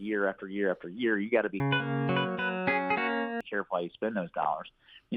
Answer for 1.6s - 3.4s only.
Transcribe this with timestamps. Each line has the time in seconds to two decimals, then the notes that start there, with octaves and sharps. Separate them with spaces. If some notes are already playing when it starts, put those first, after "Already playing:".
Already playing: C#3
1.72 B4
1.80 A#3
2.09 F#3
2.16 B4
2.38 F#3 B4
2.67 C#4 G#4
2.90 G#4
2.97 A#3 F#4